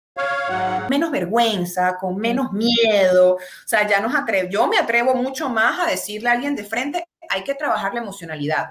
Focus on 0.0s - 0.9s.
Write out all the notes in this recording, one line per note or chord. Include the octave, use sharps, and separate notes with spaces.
C#5 F5
G#2 F#3 F#5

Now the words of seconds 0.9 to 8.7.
menos vergüenza, con menos miedo. O sea, ya nos atrevo, yo me atrevo mucho más a decirle a alguien de frente, hay que trabajar la emocionalidad.